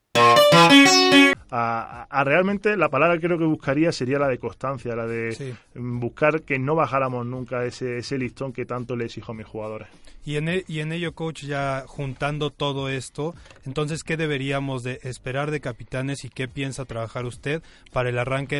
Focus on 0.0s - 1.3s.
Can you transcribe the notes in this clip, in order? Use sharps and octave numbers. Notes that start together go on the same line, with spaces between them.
A#2
D5
E3
C#4
F#4
C#4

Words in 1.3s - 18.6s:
a, realmente, la palabra que creo que buscaría sería la de constancia, la de buscar que no bajáramos nunca ese, ese listón que tanto le exijo a mis jugadores. Y en, e, y en ello, coach, ya juntando todo esto, entonces, ¿qué deberíamos de esperar de Capitanes y qué piensa trabajar usted para el arranque